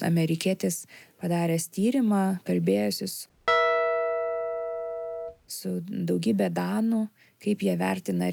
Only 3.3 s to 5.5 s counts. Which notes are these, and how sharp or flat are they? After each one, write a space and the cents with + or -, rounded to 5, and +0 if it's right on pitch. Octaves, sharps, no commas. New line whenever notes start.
A#4 +40 E5 +0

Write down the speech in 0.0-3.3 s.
amerikietis padaręs tyrimą, kalbėjusis